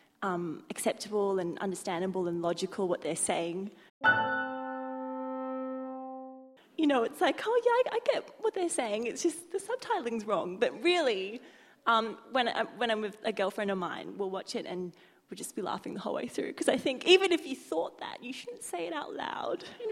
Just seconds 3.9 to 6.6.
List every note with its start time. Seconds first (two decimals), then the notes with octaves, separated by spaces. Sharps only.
4.04 C4 A5 E6 F#6